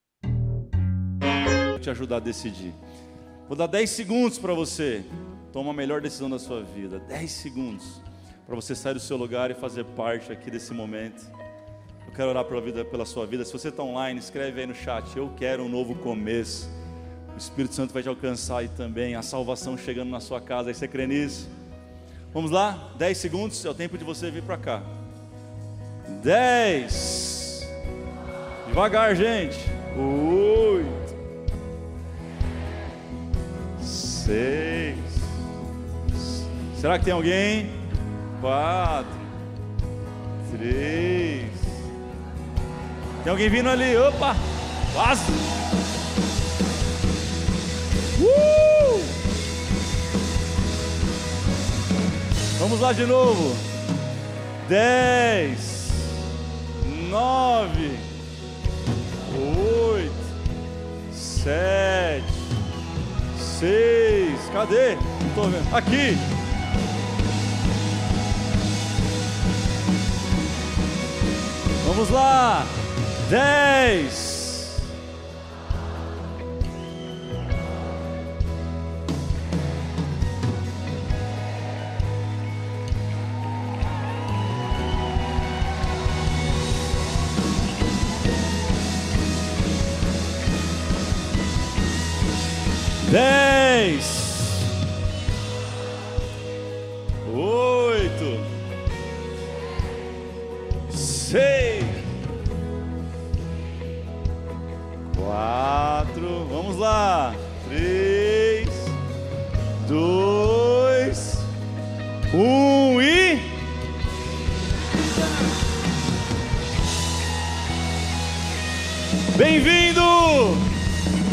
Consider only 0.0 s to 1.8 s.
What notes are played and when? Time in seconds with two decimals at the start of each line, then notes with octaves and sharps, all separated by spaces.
0.23 D#1
0.73 F#2
1.21 C#3 A3
1.46 F2 G#4 C5